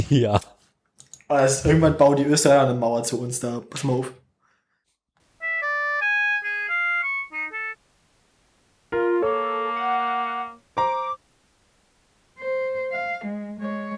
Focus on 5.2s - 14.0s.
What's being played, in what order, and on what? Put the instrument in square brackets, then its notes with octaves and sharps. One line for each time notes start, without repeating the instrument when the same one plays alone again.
[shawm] E5
D5
G#5
G#4
F5
C#6
D#4
A4
[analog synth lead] F4 [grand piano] A#4
[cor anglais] A#3 [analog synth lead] A4 [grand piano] C#5
[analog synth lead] F#5
[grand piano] C5 A#5 [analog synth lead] D6
[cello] C5
F5
G#3
G#3 C#5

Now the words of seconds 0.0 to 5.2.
Ja. Ist, irgendwann bauen die Österreicher eine Mauer zu uns da. Pass mal auf.